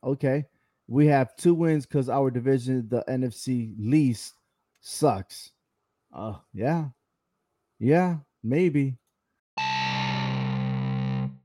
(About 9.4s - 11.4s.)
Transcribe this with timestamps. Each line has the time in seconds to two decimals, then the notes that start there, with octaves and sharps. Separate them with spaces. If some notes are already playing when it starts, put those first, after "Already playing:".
9.58 C2 A5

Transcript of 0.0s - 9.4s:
Okay. We have two wins because our division, the NFC least, sucks. Uh yeah. Yeah, maybe.